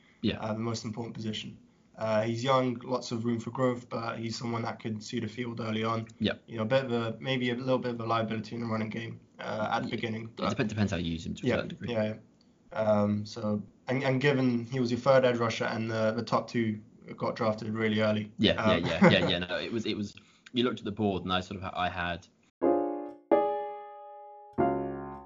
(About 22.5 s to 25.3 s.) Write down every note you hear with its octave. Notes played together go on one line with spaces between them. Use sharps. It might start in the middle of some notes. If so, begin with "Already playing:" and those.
D4 F4 G#4 C5 C#5
G#4 D5
C#2 F#4 F5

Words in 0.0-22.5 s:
Yeah. uh, the most important position. Uh, he's young, lots of room for growth, but he's someone that could see the field early on. Yeah. You know, a bit of a maybe a little bit of a liability in the running game uh, at the Yeah. beginning. It but- depends, depends how you use him to a yeah, certain degree. yeah, yeah. Um, so and, and given he was your third edge rusher and the, the top two got drafted really early. Yeah, um, yeah, yeah, yeah, yeah. No, it was it was. You looked at the board, and I sort of I had